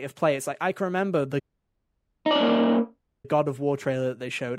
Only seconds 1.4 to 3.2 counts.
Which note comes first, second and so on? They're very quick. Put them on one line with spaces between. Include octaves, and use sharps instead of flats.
D#4 D5 C#4 A#3